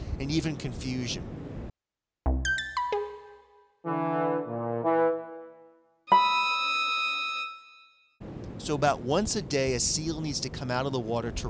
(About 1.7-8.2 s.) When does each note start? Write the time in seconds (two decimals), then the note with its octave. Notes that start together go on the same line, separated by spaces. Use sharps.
2.26 C2
2.45 G6
2.58 A6
2.77 B5
2.92 G#4
3.86 D3 E3
4.47 A#2
4.83 E3
6.12 B5 D#6 E6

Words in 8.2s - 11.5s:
So, about once a day, a seal needs to come out of the water to